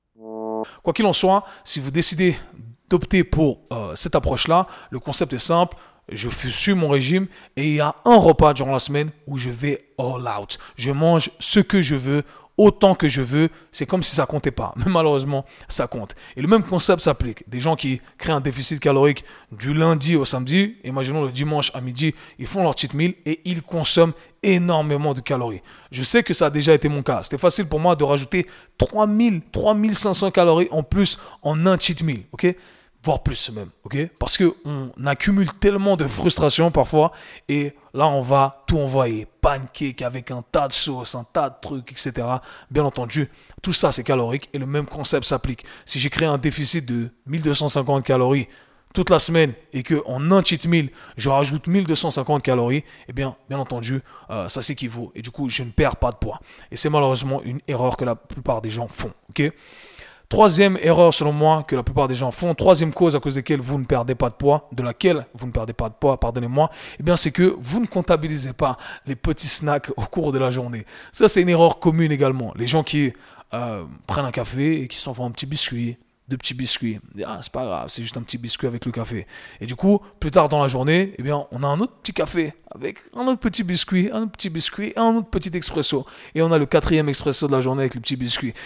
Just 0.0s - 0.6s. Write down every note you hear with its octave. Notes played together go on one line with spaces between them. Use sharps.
A2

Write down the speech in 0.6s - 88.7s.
Quoi qu'il en soit, si vous décidez d'opter pour euh, cette approche-là, le concept est simple je suis mon régime et il y a un repas durant la semaine où je vais all out. Je mange ce que je veux, autant que je veux. C'est comme si ça comptait pas. Mais malheureusement, ça compte. Et le même concept s'applique. Des gens qui créent un déficit calorique du lundi au samedi, imaginons le dimanche à midi, ils font leur cheat meal et ils consomment énormément de calories. Je sais que ça a déjà été mon cas. C'était facile pour moi de rajouter 3000, 3500 calories en plus en un cheat meal. Ok? Voire plus même, ok? Parce que on accumule tellement de frustration parfois et là on va tout envoyer, pancake avec un tas de sauce, un tas de trucs, etc. Bien entendu, tout ça c'est calorique et le même concept s'applique. Si j'ai créé un déficit de 1250 calories toute la semaine et que en un cheat meal je rajoute 1250 calories, eh bien, bien entendu, euh, ça s'équivaut et du coup je ne perds pas de poids. Et c'est malheureusement une erreur que la plupart des gens font, ok? Troisième erreur selon moi que la plupart des gens font, troisième cause à cause de laquelle vous ne perdez pas de poids, de laquelle vous ne perdez pas de poids, pardonnez-moi, eh bien c'est que vous ne comptabilisez pas les petits snacks au cours de la journée. Ça c'est une erreur commune également. Les gens qui euh, prennent un café et qui s'en font un petit biscuit, deux petits biscuits. Ah, c'est pas grave, c'est juste un petit biscuit avec le café. Et du coup, plus tard dans la journée, eh bien, on a un autre petit café avec un autre petit biscuit, un autre petit biscuit et un autre petit expresso. Et on a le quatrième expresso de la journée avec le petit biscuit.